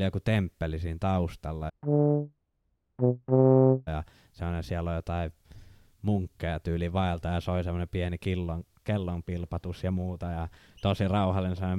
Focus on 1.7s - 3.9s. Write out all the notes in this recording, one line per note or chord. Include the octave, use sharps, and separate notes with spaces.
D3
B2
C3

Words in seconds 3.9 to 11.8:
ja sellainen, siellä on jotain munkkeja tyyli vaelta ja soi semmoinen pieni killon, kellon pilpatus ja muuta ja tosi rauhallinen sellainen